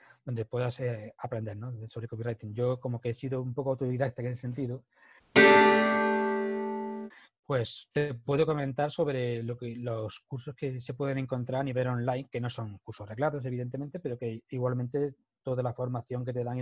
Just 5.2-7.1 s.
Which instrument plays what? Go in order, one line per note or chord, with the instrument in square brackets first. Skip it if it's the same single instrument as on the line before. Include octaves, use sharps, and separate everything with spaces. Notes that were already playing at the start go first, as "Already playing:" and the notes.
[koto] A3 D4 G4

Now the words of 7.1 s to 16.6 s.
pues te puedo comentar sobre los cursos que se pueden encontrar a nivel online, que no son cursos arreglados, evidentemente, pero que igualmente toda la formación que te dan y